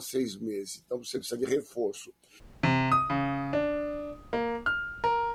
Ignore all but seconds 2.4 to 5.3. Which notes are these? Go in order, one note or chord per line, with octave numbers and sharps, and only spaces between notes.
C3
D#6
C#3
D4
A#3
F6
A#4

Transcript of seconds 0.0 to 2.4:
seis meses. Então você precisa de reforço.